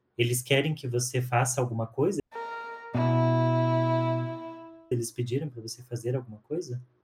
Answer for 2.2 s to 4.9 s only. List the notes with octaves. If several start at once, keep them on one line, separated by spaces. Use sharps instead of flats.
A#4
B2 E4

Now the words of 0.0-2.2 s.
Eles querem que você faça alguma coisa?